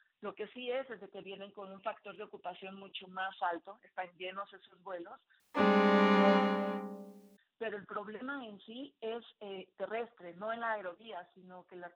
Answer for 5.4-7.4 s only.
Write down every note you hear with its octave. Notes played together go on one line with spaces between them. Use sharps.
G3 G#3 C4 D4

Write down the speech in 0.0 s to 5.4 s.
Lo que sí es, es de que vienen con un factor de ocupación mucho más alto, están llenos esos vuelos,